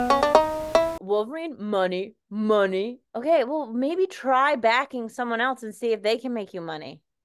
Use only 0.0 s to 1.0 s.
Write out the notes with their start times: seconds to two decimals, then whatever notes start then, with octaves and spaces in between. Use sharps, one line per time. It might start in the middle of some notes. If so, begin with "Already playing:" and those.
Already playing: B3
0.10 C#4
0.23 D4
0.35 D#4
0.75 E4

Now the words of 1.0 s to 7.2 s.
Wolverine, money, money. Okay, well, maybe try backing someone else and see if they can make you money.